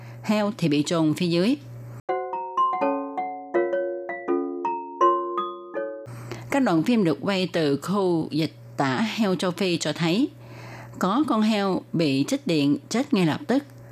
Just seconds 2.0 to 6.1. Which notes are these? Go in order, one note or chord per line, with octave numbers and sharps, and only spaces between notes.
F#4 C5 F#5
A#5
C6
F#5
C#4 A4 C#5 A5
F#5
F4 A#4 C#5 F5
C#5
F5
C#4 F4 A4
A#5
F4 A#4 C#5 C6
D#6
D#4 A4 C#5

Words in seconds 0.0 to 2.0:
Heo thì bị trồn phía dưới.